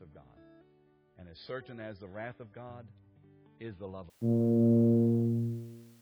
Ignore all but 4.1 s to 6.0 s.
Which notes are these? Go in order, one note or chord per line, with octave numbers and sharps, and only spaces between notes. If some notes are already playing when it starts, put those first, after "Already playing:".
A#2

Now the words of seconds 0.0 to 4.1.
of God, and as certain as the wrath of God is the love